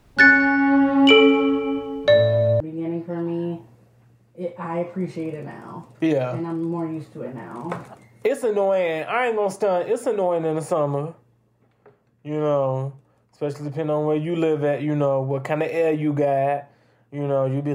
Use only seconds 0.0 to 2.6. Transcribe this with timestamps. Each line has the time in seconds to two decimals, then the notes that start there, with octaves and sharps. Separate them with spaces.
0.19 C#4 F#6 A6 C#7
1.07 A4 D7 F#7
2.08 A2 D5